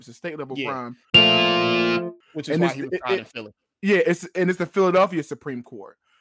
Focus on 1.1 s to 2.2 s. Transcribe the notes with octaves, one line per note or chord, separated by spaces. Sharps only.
F3 A3 A#3 F4 F7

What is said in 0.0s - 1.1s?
It's a state level Yeah. crime.